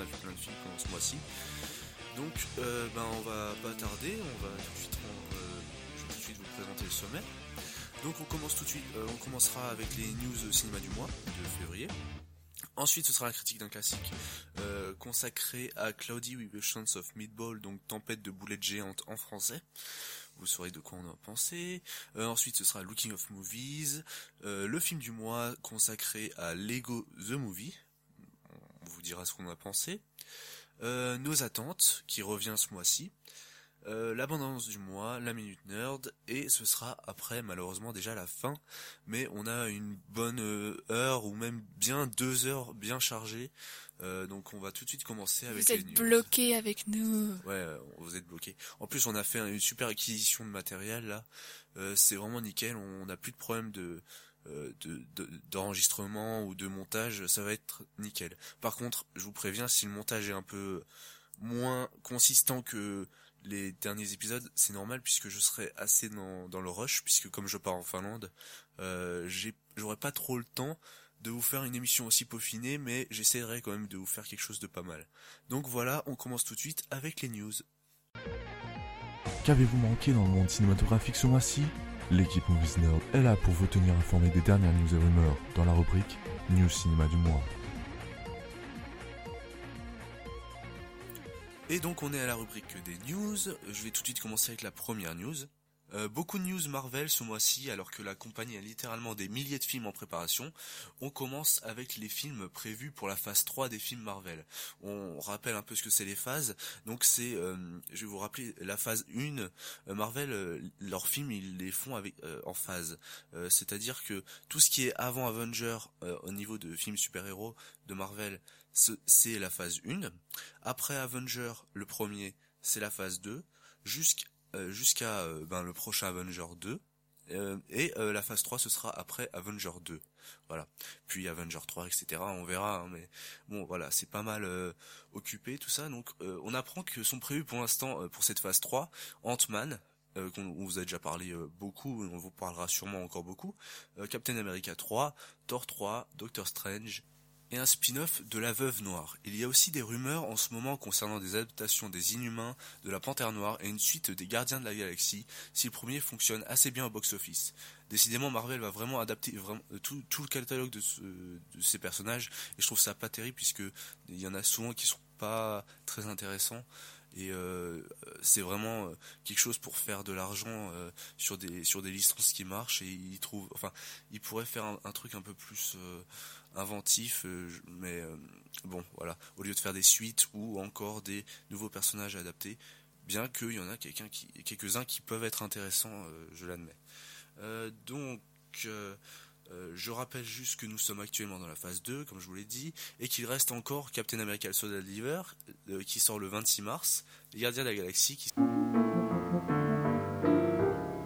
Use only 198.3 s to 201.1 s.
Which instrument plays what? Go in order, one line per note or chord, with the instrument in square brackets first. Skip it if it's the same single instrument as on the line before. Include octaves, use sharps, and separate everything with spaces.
[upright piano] A#2 [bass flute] C#4
[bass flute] D4
[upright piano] A3 E4 [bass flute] A#3
[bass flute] F3
[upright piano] F2 [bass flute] F3
[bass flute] F3
[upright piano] D3 A3
[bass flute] A3
[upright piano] G2 [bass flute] A#3
[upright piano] F3 A#3 E4 [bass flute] D4
[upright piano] C#2 [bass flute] G4